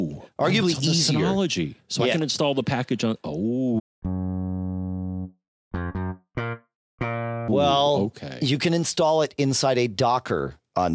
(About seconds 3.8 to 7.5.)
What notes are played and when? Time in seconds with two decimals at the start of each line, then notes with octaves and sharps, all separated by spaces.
4.05 F#2
5.74 F2
5.95 F#2
6.37 A#2
7.01 A#2